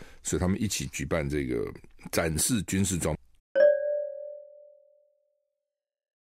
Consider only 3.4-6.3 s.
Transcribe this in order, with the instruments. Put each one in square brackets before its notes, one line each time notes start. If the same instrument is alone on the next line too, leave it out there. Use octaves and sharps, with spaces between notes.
[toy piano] C#5 D5